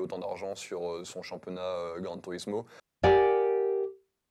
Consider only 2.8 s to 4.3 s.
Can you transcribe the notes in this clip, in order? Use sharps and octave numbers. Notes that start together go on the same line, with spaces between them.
G4 A#4 D5 F#5 G#5